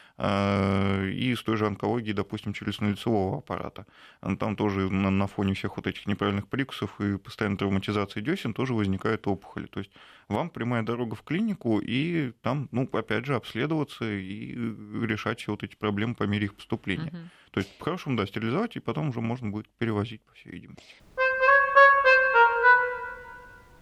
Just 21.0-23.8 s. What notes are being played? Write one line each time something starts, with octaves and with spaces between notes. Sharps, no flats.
C5
C5
C#5
C#5
C5
A#4
B4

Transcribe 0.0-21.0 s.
и с той же онкологией, допустим, челюстно-лицевого аппарата. Там тоже на, фоне всех вот этих неправильных прикусов и постоянной травматизации десен тоже возникают опухоли. То есть вам прямая дорога в клинику, и там, ну, опять же, обследоваться и решать все вот эти проблемы по мере их поступления. Мгм. То есть, по-хорошему, да, стерилизовать, и потом уже можно будет перевозить, по всей видимости.